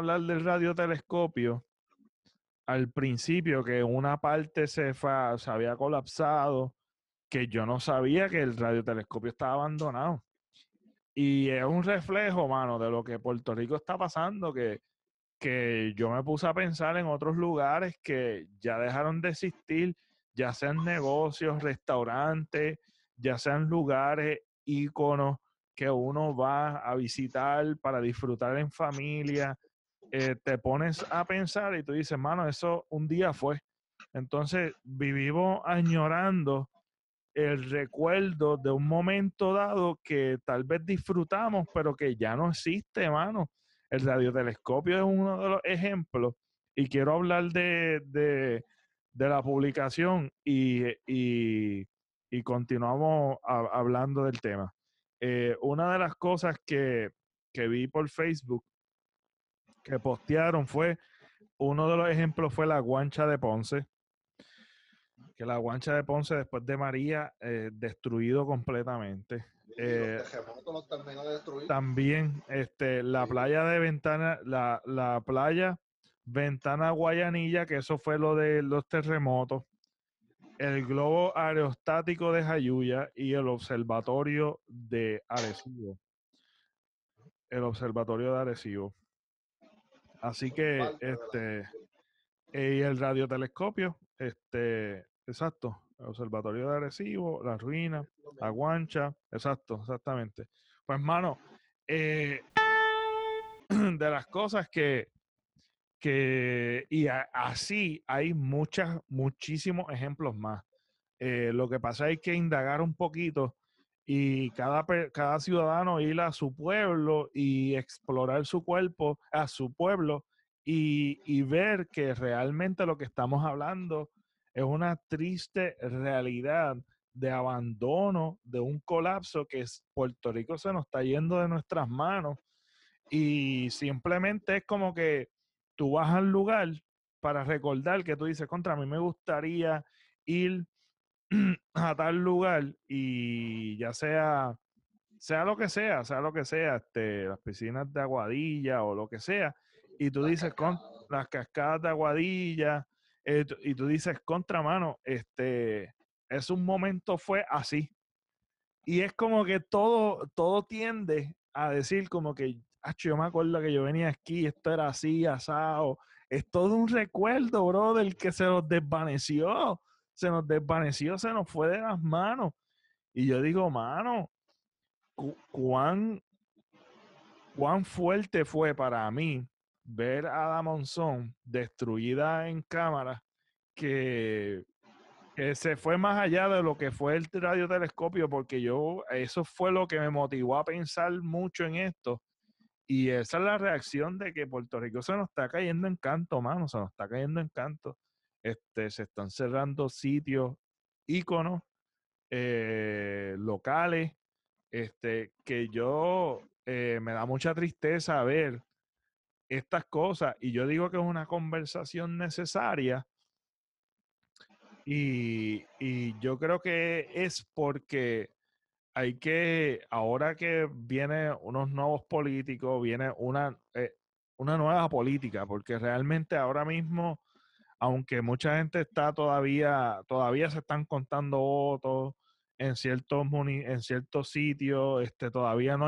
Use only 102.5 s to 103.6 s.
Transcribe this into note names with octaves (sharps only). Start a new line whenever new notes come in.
A4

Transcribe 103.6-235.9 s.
de las cosas que, que y así hay muchas, muchísimos ejemplos más. Eh, lo que pasa es que indagar un poquito y cada, cada ciudadano ir a su pueblo y explorar su cuerpo, a su pueblo y, y ver que realmente lo que estamos hablando es una triste realidad de abandono, de un colapso que Puerto Rico se nos está yendo de nuestras manos y simplemente es como que tú vas al lugar para recordar que tú dices, contra mí me gustaría ir a tal lugar y ya sea, sea lo que sea, sea lo que sea, este, las piscinas de Aguadilla o lo que sea, y tú dices, con las cascadas de Aguadilla, eh, y tú dices, contra mano, este, es un momento fue así. Y es como que todo, todo tiende a decir como que, yo me acuerdo que yo venía aquí, esto era así, asado. Es todo un recuerdo, bro, del que se nos desvaneció. Se nos desvaneció, se nos fue de las manos. Y yo digo, mano, cuán, cuán fuerte fue para mí ver a la Monzón destruida en cámara que se fue más allá de lo que fue el radiotelescopio, porque yo, eso fue lo que me motivó a pensar mucho en esto. Y esa es la reacción de que Puerto Rico se nos está cayendo en canto, mano, se nos está cayendo en canto. Este, se están cerrando sitios, íconos, eh, locales, este, que yo, eh, me da mucha tristeza ver estas cosas y yo digo que es una conversación necesaria y, yo creo que es porque hay que, ahora que vienen unos nuevos políticos, viene una, eh, una nueva política, porque realmente ahora mismo, aunque mucha gente está todavía, todavía se están contando votos en ciertos, en ciertos sitios, este, todavía no